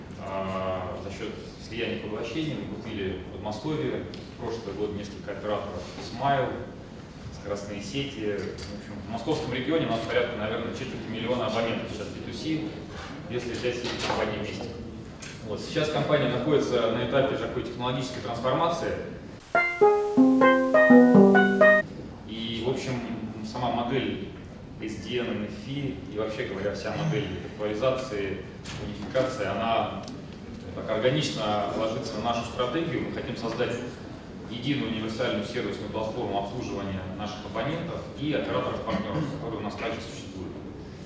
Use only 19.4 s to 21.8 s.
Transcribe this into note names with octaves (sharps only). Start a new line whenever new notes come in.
F5
G#4
C4
C5
D#5
B3
G3
F#5
D#5